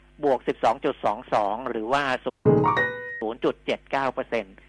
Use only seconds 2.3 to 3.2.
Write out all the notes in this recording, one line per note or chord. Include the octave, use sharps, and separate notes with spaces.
C#2 A#2 D#3 F3 G#3 A3
A#5 C#6 D6
B4 A#6